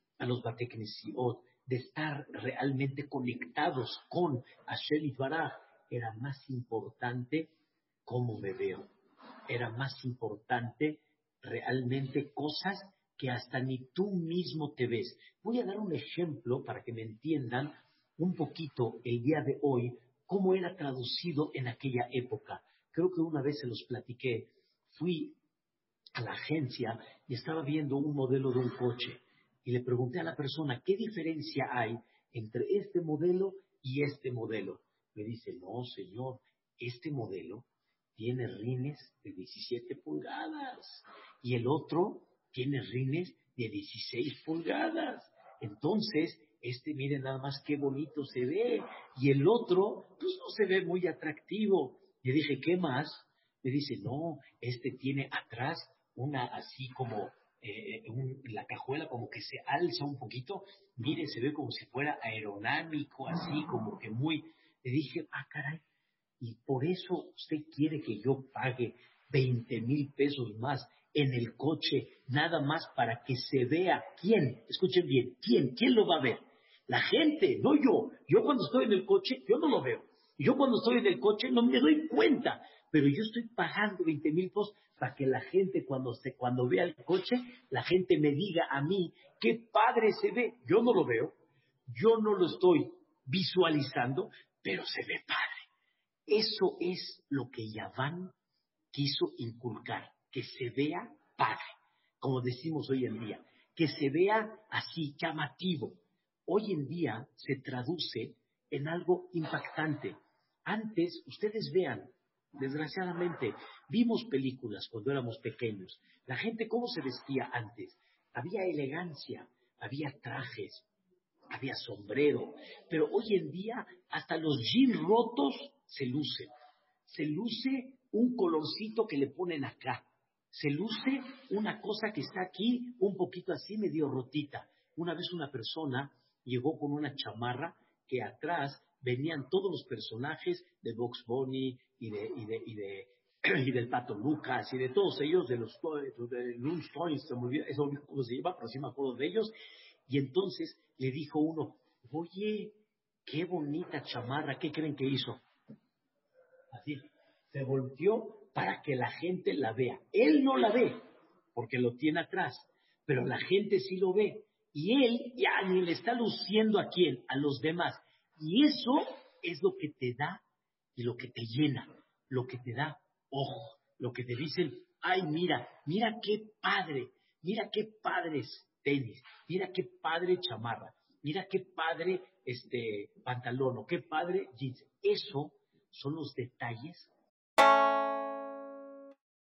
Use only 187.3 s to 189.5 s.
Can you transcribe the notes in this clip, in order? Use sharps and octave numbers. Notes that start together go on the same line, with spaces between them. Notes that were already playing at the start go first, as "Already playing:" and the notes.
A3 C#4